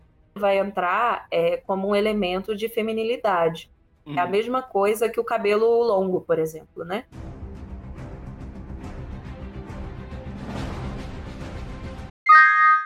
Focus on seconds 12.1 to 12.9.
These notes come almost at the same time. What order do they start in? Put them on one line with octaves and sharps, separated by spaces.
C7 D#6 A#6 G6 G#6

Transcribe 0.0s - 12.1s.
vai entrar é, como um elemento de feminilidade. Uhum. É a uhum. mesma coisa que o cabelo longo, por exemplo, né?